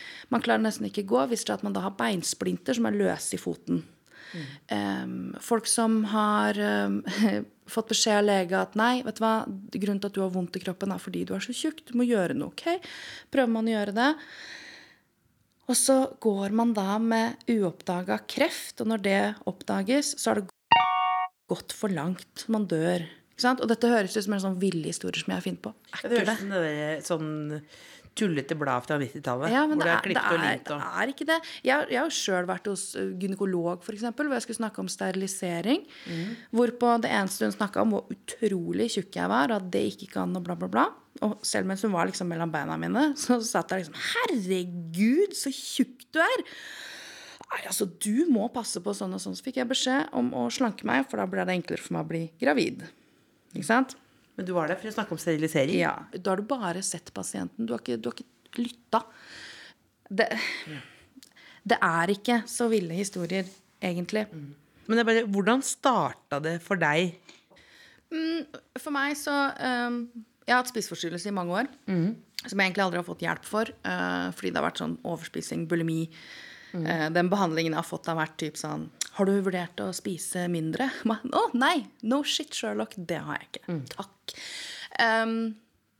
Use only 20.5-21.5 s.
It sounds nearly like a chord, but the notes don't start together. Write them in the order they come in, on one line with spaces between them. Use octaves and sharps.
A#5 F#5 D6 C#6